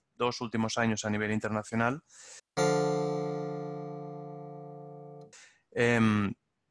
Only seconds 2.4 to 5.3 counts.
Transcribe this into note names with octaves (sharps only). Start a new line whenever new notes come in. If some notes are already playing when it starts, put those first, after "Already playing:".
D3 F3 F5